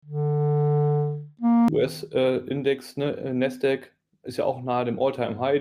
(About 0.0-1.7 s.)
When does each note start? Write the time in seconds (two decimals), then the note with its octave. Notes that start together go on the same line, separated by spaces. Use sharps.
0.05 D3
1.41 A#3